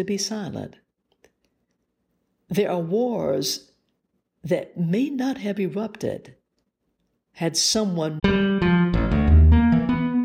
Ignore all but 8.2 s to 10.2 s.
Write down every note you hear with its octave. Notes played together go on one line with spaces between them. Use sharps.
G3
F3
A1
D2
D#2
A#3
E3
B3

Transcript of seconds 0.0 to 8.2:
be silent. There are wars that may not have erupted had someone